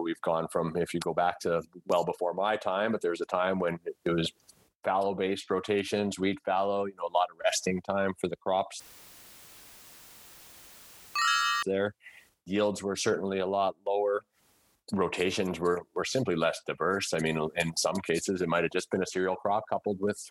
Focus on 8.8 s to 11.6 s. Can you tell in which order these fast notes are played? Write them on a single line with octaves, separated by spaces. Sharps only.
D6 A#6 E6 F6 G#6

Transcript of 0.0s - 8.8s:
we've gone from, if you go back to well before my time, but there was a time when it was fallow based rotations, wheat fallow, you know, a lot of resting time for the crops